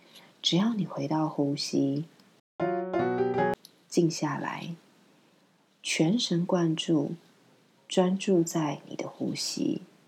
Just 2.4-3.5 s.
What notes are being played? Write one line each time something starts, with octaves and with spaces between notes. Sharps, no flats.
F#3 F4
F4
B2 F#4
G4
G4
F#3 G#4